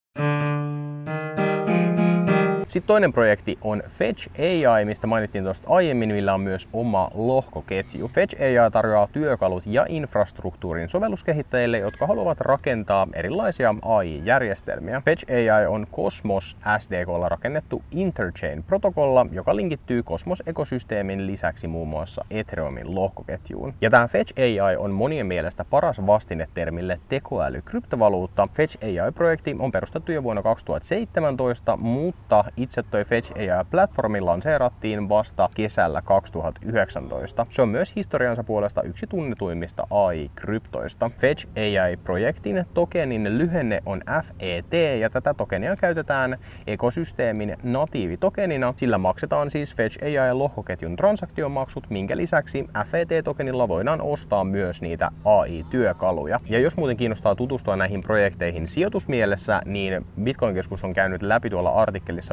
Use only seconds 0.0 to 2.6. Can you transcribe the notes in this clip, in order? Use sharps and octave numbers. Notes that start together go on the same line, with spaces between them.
D3
D#3
D#3 G3
F3 G#3
F3 G#3
D#3 G3